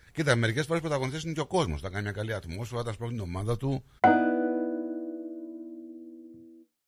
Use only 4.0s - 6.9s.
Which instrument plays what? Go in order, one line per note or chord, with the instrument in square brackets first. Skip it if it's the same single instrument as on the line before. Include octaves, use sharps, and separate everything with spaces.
[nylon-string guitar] B3 E4 D5 [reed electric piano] D#4 F#6 [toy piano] F#5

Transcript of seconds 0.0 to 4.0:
Κοίτα, μερικές φορές πρωταγωνιστές είναι και ο κόσμος. Θα κάνει μια καλή ατμόσφαιρα, θα σπρώχνει την ομάδα του.